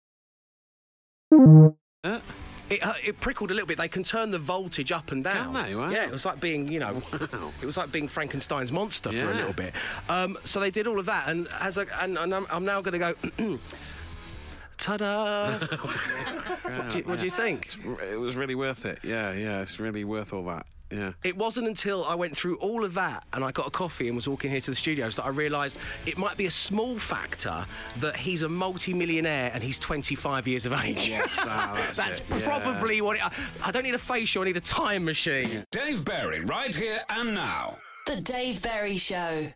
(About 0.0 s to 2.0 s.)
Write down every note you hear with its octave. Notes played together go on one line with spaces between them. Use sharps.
D#4
C4
D#3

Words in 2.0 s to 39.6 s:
hurt? It, hurt- it prickled a little bit. They can turn the voltage up and down. Can they? Wow. Yeah, it was like being, you know, Wow. it was like being Frankenstein's monster for a little bit. Um, so they did all of that, and as I, and, and I'm, I'm now going to go. Ta-da! what, do you, what do you think? It was really worth it. Yeah, yeah, it's really worth all that. Yeah. It wasn't until I went through all of that and I got a coffee and was walking here to the studios that I realised it might be a small factor that he's a multi-millionaire and he's 25 years of age. Yes, ah, that's it, yeah. probably what it, I, I don't need a facial, I need a time machine. Dave Berry, right here and now The Dave Berry Show.